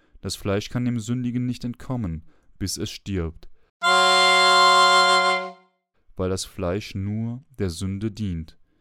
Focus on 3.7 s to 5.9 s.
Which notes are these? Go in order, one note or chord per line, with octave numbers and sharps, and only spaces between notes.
F#3 F5 C6